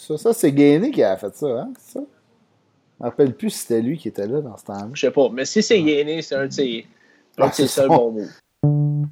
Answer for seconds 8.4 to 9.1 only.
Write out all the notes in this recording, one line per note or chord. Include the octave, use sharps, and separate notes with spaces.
D3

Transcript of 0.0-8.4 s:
Ça, ça c'est Gainé qui a fait ça, hein? C'est ça? Je me rappelle plus si c'était lui qui était là dans ce temps-là. Je sais pas. Mais si c'est gagné, c'est un de ses, ses c'est seuls son- bons mots.